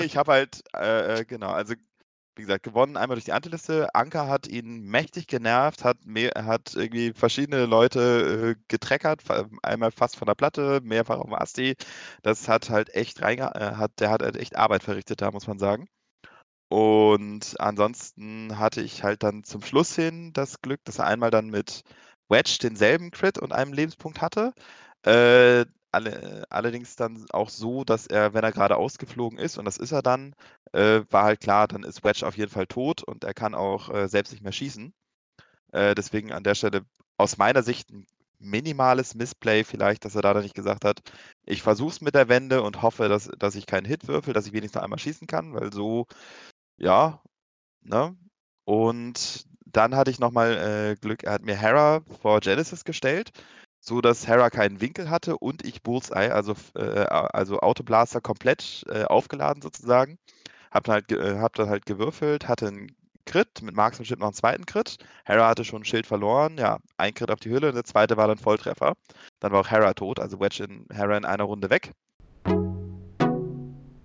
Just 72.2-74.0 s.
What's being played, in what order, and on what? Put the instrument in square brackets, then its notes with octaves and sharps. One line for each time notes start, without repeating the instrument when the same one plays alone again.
[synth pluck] F#2 F#3 E4 G#4
C#3 E3 B3 F#4